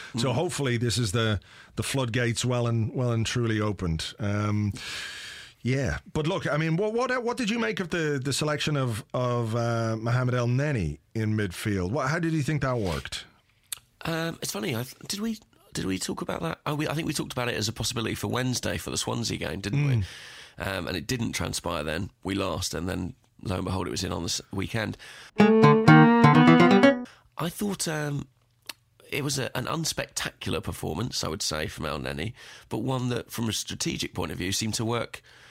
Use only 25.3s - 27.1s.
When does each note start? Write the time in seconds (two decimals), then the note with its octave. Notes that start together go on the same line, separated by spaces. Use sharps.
25.39 G#3 A3
25.63 D3
25.87 D#3 A#3
26.24 D3
26.35 D#3 B3
26.47 E3
26.60 F3
26.71 G3
26.83 C#4